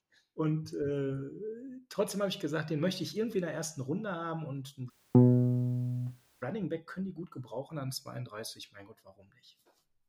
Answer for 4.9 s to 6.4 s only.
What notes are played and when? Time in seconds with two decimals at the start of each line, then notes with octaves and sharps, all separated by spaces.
5.15 B2